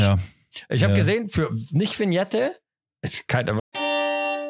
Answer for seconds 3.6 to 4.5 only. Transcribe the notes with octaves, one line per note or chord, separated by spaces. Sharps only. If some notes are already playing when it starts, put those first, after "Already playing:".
D4 G4 A#5